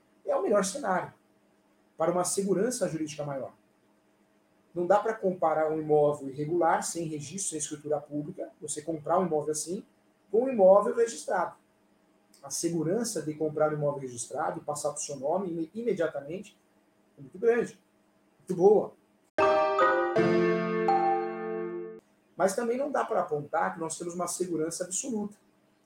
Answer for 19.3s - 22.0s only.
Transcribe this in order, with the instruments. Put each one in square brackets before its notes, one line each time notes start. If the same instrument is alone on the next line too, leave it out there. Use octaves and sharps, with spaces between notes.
[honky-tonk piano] G4 [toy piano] D#5 A#5 D6
[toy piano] F4 C5 D#6
[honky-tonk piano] F3 A3
[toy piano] G5